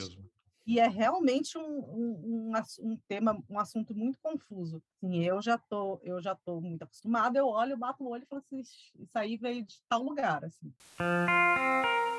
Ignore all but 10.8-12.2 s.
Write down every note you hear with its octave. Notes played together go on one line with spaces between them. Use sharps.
F3
F4
C4
A#4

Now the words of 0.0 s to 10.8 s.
Mesmo. E é realmente um, um, um, um, tema, um assunto muito confuso. Assim, eu já tô, eu já tô muito acostumada, eu olho, bato o olho e falo assim, isso aí veio de tal lugar, assim.